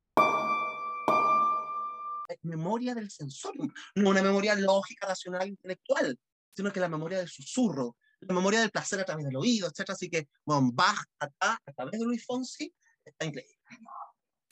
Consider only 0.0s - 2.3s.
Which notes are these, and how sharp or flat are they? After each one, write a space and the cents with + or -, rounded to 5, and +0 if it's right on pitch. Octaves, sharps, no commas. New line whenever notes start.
D6 -5
D6 +15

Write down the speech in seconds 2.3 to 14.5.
Es memoria del sensorium, no una memoria lógica, racional, intelectual, sino que la memoria del susurro, la memoria del placer a través del oído, etc. Así que, bueno, Bach acá, a través de Luis Fonsi, está increíble.